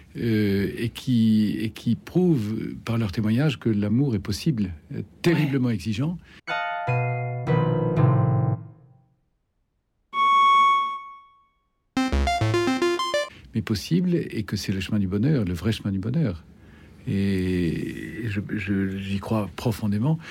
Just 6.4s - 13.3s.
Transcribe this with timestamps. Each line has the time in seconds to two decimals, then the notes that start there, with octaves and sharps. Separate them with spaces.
6.47 D#5 F5 A5 F6 F#6 C#7
6.87 B2 C7 D#7
7.47 A#1 B2 D#3 B4
7.96 G#1 A2 C3
10.14 C#6
11.97 C4
12.12 C#2
12.27 F5
12.41 A2
12.54 F4
12.67 C4
12.82 F4
12.99 C6
13.14 D5